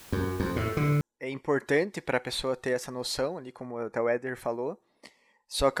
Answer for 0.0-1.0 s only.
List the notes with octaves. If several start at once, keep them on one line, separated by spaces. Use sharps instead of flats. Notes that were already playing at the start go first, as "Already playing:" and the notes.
F#2
F2
A2
D3